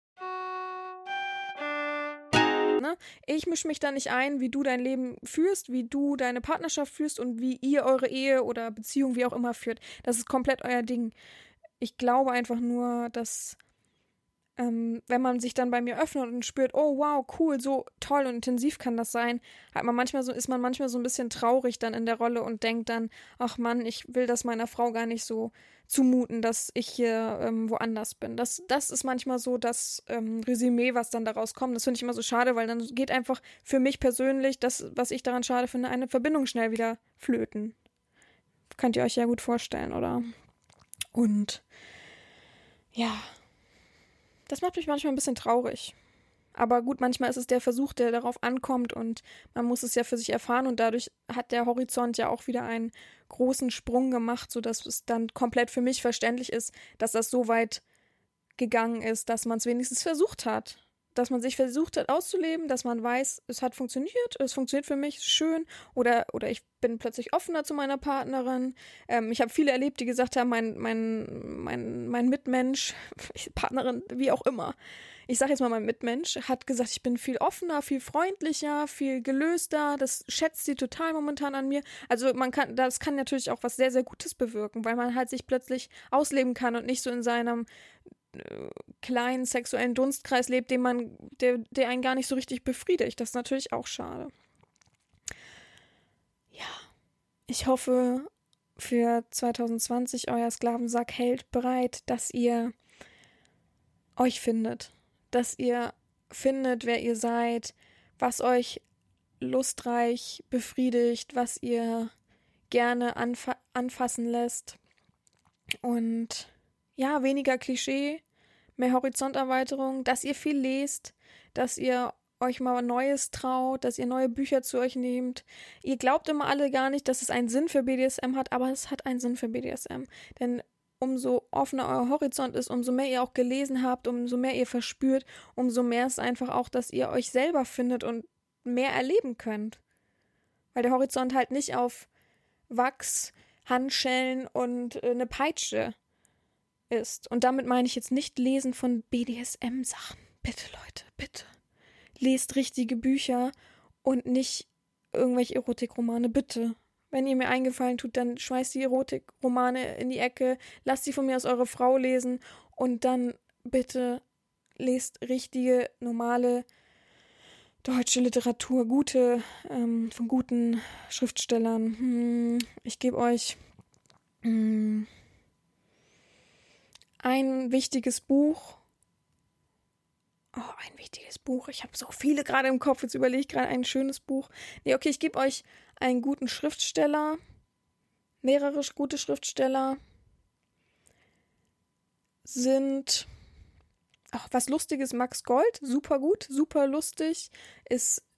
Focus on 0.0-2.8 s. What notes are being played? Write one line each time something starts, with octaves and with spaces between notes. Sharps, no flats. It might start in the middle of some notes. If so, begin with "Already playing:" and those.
F#4
G5
D4
C4 D#4 F#4 G#4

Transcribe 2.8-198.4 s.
ne? Ich mische mich da nicht ein, wie du dein Leben führst, wie du deine Partnerschaft führst und wie ihr eure Ehe oder Beziehung, wie auch immer, führt. Das ist komplett euer Ding. Ich glaube einfach nur, dass ähm, wenn man sich dann bei mir öffnet und spürt, oh wow, cool, so toll und intensiv kann das sein, hat man manchmal so, ist man manchmal so ein bisschen traurig dann in der Rolle und denkt dann, ach Mann, ich will das meiner Frau gar nicht so zumuten, dass ich hier ähm, woanders bin. Das, das ist manchmal so das ähm, Resümee, was dann daraus kommt. Das finde ich immer so schade, weil dann geht einfach für mich persönlich das, was ich daran schade finde, eine Verbindung schnell wieder flöten. Könnt ihr euch ja gut vorstellen, oder? Und ja, das macht mich manchmal ein bisschen traurig. Aber gut, manchmal ist es der Versuch, der darauf ankommt und man muss es ja für sich erfahren und dadurch hat der Horizont ja auch wieder einen großen Sprung gemacht, so dass es dann komplett für mich verständlich ist, dass das so weit gegangen ist, dass man es wenigstens versucht hat dass man sich versucht hat auszuleben, dass man weiß, es hat funktioniert, es funktioniert für mich, schön, oder, oder ich bin plötzlich offener zu meiner Partnerin. Ähm, ich habe viele erlebt, die gesagt haben, mein, mein, mein, mein Mitmensch, Partnerin, wie auch immer, ich sage jetzt mal mein Mitmensch, hat gesagt, ich bin viel offener, viel freundlicher, viel gelöster, das schätzt sie total momentan an mir. Also man kann, das kann natürlich auch was sehr, sehr Gutes bewirken, weil man halt sich plötzlich ausleben kann und nicht so in seinem kleinen sexuellen Dunstkreis lebt, den man, der, der einen gar nicht so richtig befriedigt. Das ist natürlich auch schade. ja, ich hoffe, für 2020 euer Sklavensack hält bereit, dass ihr euch findet, dass ihr findet, wer ihr seid, was euch lustreich befriedigt, was ihr gerne anfa anfassen lässt. Und ja, weniger Klischee, mehr Horizonterweiterung, dass ihr viel lest, dass ihr euch mal Neues traut, dass ihr neue Bücher zu euch nehmt. Ihr glaubt immer alle gar nicht, dass es einen Sinn für BDSM hat, aber es hat einen Sinn für BDSM. Denn umso offener euer Horizont ist, umso mehr ihr auch gelesen habt, umso mehr ihr verspürt, umso mehr ist einfach auch, dass ihr euch selber findet und mehr erleben könnt. Weil der Horizont halt nicht auf Wachs, Handschellen und äh, eine Peitsche ist. Und damit meine ich jetzt nicht Lesen von BDSM-Sachen. Bitte, Leute, bitte. Lest richtige Bücher und nicht irgendwelche Erotikromane, bitte. Wenn ihr mir eingefallen tut, dann schmeißt die Erotikromane in die Ecke, lasst sie von mir aus eure Frau lesen und dann bitte lest richtige, normale deutsche Literatur, gute, ähm, von guten Schriftstellern. Hm, ich gebe euch hm, ein wichtiges Buch. Oh, ein wichtiges Buch. Ich habe so viele gerade im Kopf. Jetzt überlege ich gerade ein schönes Buch. Nee, okay, ich gebe euch einen guten Schriftsteller. Mehrere gute Schriftsteller sind Ach, was lustiges Max Gold, super gut, super lustig, ist